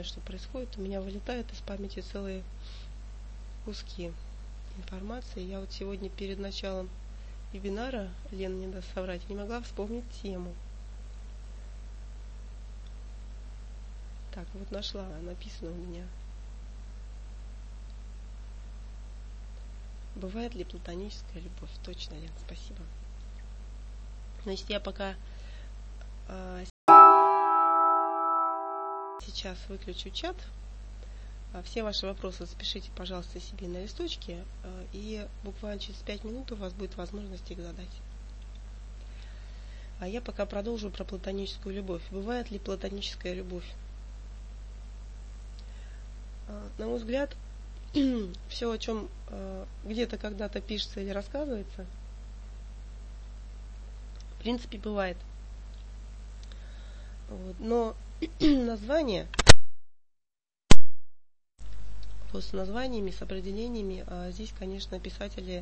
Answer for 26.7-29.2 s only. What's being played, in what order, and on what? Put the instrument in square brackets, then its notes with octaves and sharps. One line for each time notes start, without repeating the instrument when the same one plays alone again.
[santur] E4 G4 G#5 E6